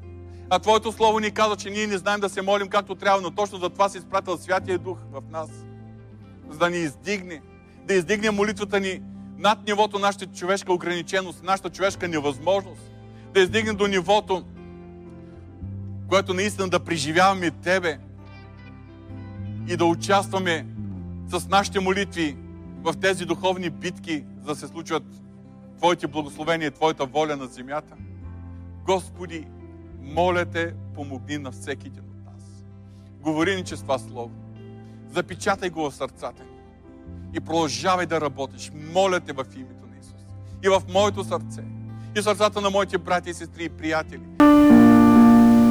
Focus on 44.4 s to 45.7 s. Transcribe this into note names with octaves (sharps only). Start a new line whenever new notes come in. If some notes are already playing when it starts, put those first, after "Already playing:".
Already playing: D4
A#2
A#2